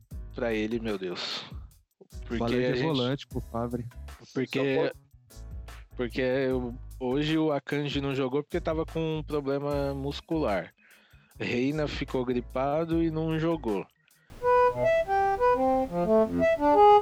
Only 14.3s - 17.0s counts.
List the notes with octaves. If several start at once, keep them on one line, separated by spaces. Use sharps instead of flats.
B4
B2
E5
G4
B4
C4
F3
A3
F2
E5
D4
G#4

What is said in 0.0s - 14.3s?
pra ele, meu Deus? Porque de gente- volante pro Favre. porque, porque o- hoje o Akanji não jogou porque tava com um problema muscular. Reina ficou gripado e não jogou.